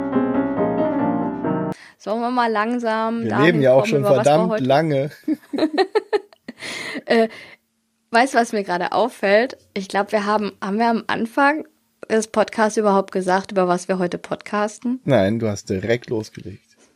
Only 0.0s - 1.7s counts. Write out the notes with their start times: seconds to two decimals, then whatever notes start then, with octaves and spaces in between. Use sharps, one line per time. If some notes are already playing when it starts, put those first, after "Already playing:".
Already playing: C2 C#4
0.12 B2 G#3 C4
0.34 C2 C#4
0.57 A#2 F3 G#3 D#4
0.78 C2 D#4
0.85 D4
0.92 C#4
0.99 A#2 F3 D4
1.21 C2
1.43 C3 D#3 F#3